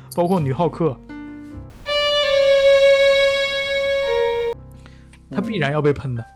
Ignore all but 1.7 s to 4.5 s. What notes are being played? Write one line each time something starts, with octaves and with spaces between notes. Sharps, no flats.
D5
C#5
A#4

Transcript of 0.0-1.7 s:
包括女浩克，